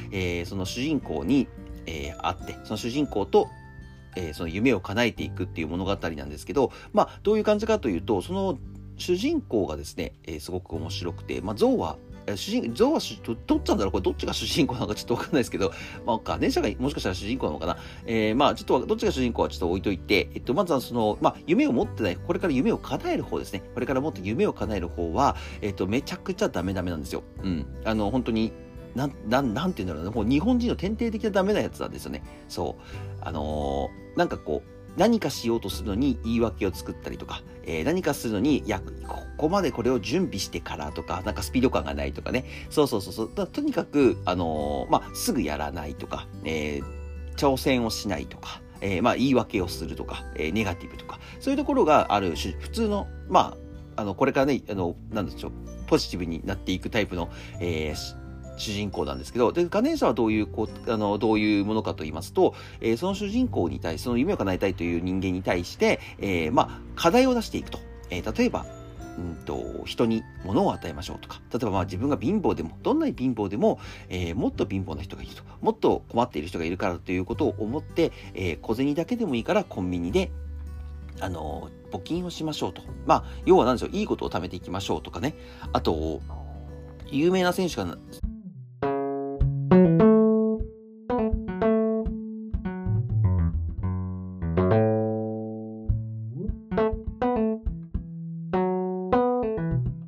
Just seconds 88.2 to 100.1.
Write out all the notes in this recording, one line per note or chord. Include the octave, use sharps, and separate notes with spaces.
A3
B2
C#3
C#3
F#3
E3
A3
A3
B3
A3
A3
F#3
A3
A3
A3
F#3
A2
B2
A2
F#2
E2
E2
E3
A2
F#2
E2
F#2
A2
A2
B3
A3
F#3
A3
A3
A3
B3
A3
E3
E3
F#3
B3
A3
E3
B2
E3